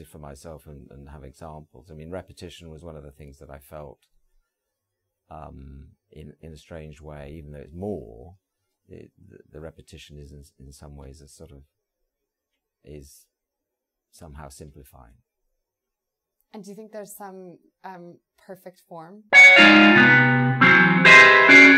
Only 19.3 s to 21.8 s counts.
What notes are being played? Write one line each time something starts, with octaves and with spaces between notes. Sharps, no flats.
C#5 F#5
G#3 D#4 F4 D5 D#5 F5
C3 B3
E3 F#3 C4
G4 G#4 B4 C5 D#5 E5
C#4 F#4 G#4 D5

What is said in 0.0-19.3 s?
for myself and, and have examples, I mean, repetition was one of the things that I felt um, in, in a strange way, even though it's more, it, the, the, repetition is in, in some ways a sort of, is somehow simplifying. And do you think there's some um, perfect form